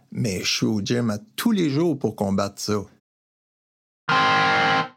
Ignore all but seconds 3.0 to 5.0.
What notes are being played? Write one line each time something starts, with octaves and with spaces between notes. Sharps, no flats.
D#3 C4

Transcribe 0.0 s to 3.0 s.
Mais je suis au gym à tous les jours pour combattre ça.